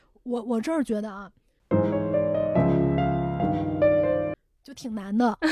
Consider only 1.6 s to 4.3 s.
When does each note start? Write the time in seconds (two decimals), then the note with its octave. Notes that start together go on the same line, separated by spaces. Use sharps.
1.71 G#2 E3 C5
1.92 C#5
2.14 D5
2.35 D#5
2.55 C#2 C#3 F3 E5
2.98 F5
3.39 G2 D#3 F5
3.82 D5
4.03 C5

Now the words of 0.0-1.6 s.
我我这儿觉得啊，